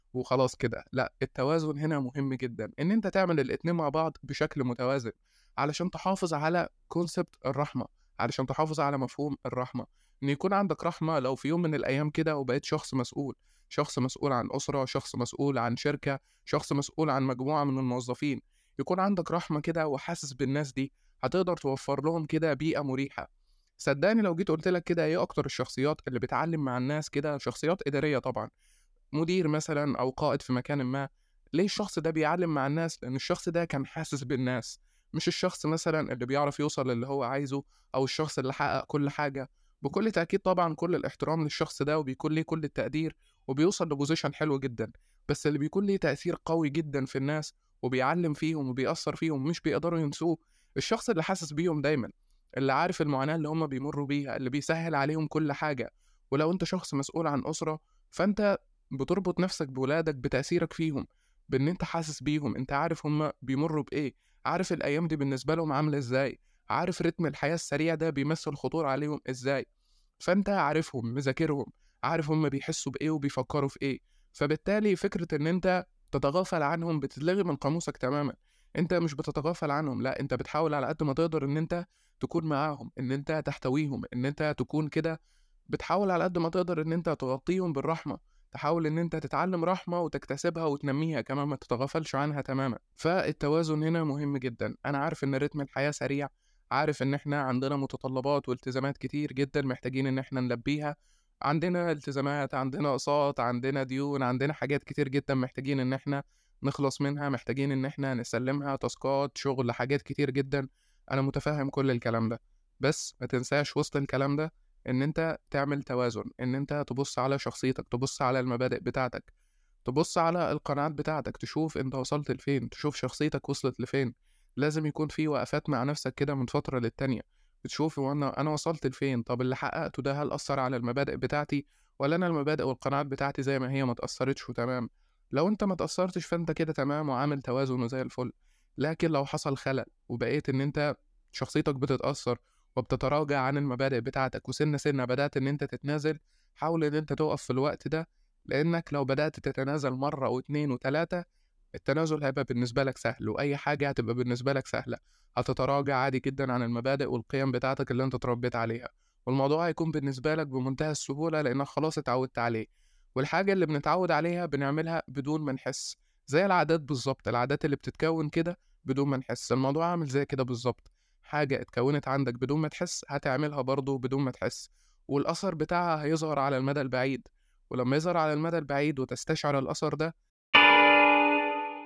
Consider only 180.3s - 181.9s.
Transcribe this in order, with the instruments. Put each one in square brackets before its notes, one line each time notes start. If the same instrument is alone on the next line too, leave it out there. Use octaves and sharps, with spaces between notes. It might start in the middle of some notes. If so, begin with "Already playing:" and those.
[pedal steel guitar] D4 G#4 A#4 B4 D5